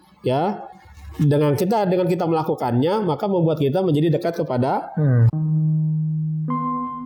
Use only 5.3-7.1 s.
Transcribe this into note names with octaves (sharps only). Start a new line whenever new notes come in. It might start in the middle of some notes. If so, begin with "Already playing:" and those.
D#3
B3 C6